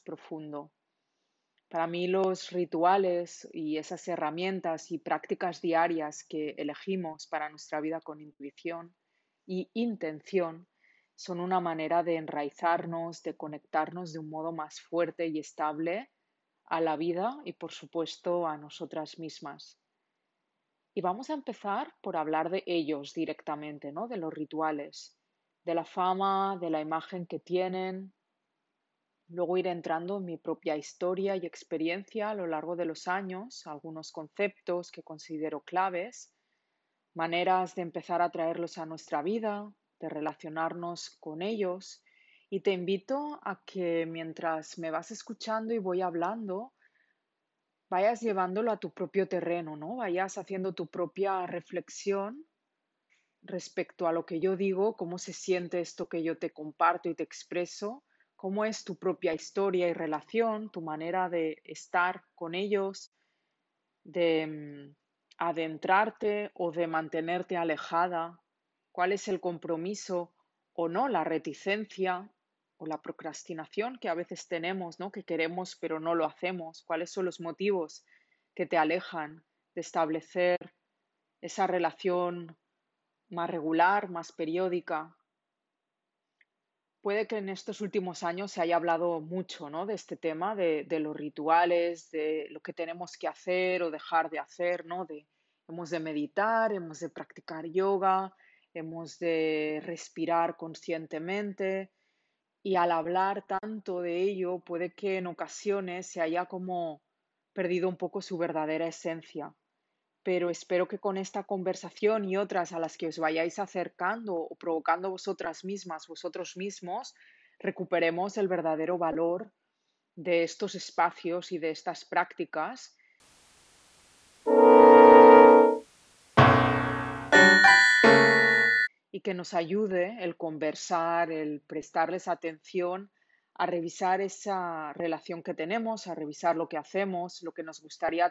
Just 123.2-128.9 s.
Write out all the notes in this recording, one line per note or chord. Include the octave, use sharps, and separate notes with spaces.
B3 C#4 D#4 A4 A#4
B1 F#2 A2
F#3 G3 D4 F#6 A6 A#6
G5 B5 A6 B6
C#3 A3 A#3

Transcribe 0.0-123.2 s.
profundo. Para mí los rituales y esas herramientas y prácticas diarias que elegimos para nuestra vida con intuición y intención son una manera de enraizarnos, de conectarnos de un modo más fuerte y estable a la vida y por supuesto a nosotras mismas. Y vamos a empezar por hablar de ellos directamente, ¿no? De los rituales, de la fama, de la imagen que tienen. Luego ir entrando en mi propia historia y experiencia a lo largo de los años, algunos conceptos que considero claves, maneras de empezar a traerlos a nuestra vida, de relacionarnos con ellos. Y te invito a que mientras me vas escuchando y voy hablando, vayas llevándolo a tu propio terreno, ¿no? Vayas haciendo tu propia reflexión respecto a lo que yo digo, cómo se siente esto que yo te comparto y te expreso, cómo es tu propia historia y relación, tu manera de estar con ellos, de mm, adentrarte o de mantenerte alejada cuál es el compromiso o no, la reticencia o la procrastinación que a veces tenemos, ¿no? que queremos pero no lo hacemos, cuáles son los motivos que te alejan de establecer esa relación más regular, más periódica. Puede que en estos últimos años se haya hablado mucho ¿no? de este tema, de, de, los rituales, de lo que tenemos que hacer o dejar de hacer, ¿no? de hemos de meditar, hemos de practicar yoga, hemos de respirar conscientemente y al hablar tanto de ello puede que en ocasiones se haya como perdido un poco su verdadera esencia. pero espero que con esta conversación y otras a las que os vayáis acercando o provocando vosotras mismas, vosotros mismos, recuperemos el verdadero valor de estos espacios y de estas prácticas